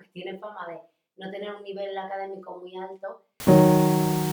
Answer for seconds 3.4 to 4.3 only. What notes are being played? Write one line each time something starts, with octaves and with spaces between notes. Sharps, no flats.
D#3 F#3